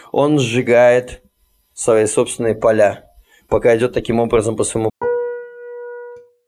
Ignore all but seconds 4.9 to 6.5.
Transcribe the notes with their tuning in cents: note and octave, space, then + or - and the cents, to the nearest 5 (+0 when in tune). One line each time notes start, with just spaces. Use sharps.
B4 -40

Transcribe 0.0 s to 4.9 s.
он сжигает свои собственные поля, пока идет таким образом по своему